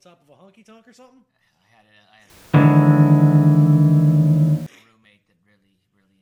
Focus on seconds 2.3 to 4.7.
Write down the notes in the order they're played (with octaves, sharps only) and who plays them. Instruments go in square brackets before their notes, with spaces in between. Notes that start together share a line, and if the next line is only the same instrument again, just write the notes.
[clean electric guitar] D#2 D3 E3 G#3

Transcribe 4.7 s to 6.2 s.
a roommate that really really